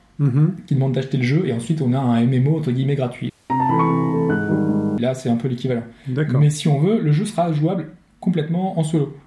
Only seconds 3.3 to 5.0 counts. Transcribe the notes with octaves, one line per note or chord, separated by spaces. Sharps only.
C3 A#5
A5
E3 A3 B5
C#6
C3
E3 A3
G#2 F#6
D#3 G3
G#2